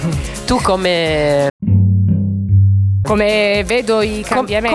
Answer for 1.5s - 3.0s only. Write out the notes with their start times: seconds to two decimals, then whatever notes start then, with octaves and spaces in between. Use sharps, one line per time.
1.62 G3
1.67 G2 F#3 A3
2.08 E3 G3
2.49 G2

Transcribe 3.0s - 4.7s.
Come vedo i Com- cambiamenti?